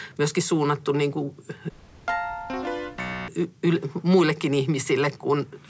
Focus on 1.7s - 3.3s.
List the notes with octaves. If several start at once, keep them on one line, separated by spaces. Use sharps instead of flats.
F5 A5 A#5
C4 F#4
D4 F4 B4
B1 A6 C#7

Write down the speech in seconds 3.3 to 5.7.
yl, muillekin ihmisille kuin,